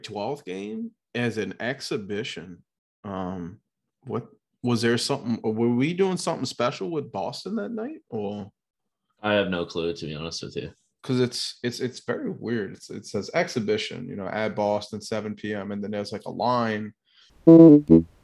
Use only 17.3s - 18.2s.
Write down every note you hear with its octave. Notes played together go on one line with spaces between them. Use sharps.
E3
E3
D3
E2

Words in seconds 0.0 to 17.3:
12th game as an exhibition. Um, what was there something? Were we doing something special with Boston that night, or I have no clue to be honest with you. because it's it's it's very weird. It's, it says exhibition, you know, at Boston 7 p.m. and then there's like a line